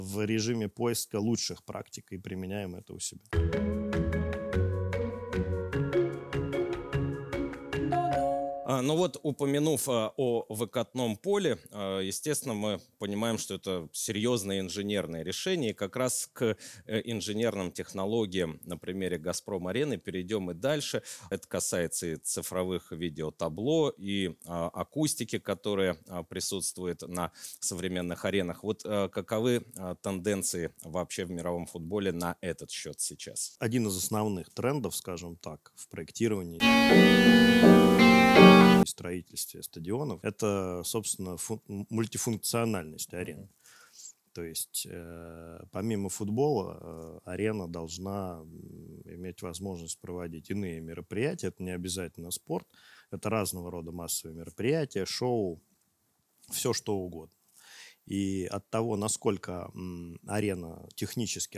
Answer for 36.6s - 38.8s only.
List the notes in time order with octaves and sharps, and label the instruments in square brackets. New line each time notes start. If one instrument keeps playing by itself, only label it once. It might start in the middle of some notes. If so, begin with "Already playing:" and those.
Already playing: [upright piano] A#2 [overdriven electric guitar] C#4
[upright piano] F#3 A#3 D#4 G4 [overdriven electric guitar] B3
[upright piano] A#2
F#3 A#3 D#4 G4
[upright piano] A#2 [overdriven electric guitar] C4
[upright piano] F#3 A#3 D#4 G4 [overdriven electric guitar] C#4
[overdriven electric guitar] B3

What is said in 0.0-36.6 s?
в режиме поиска лучших практик и применяем это у себя. Ну вот, упомянув а, о выкатном поле, а, естественно, мы понимаем, что это серьезное инженерное решение. И как раз к э, инженерным технологиям на примере «Газпром-арены» перейдем и дальше. Это касается и цифровых видеотабло, и а, акустики, которая присутствует на современных аренах. Вот каковы тенденции вообще в мировом футболе на этот счет сейчас? Один из основных трендов, скажем так, в проектировании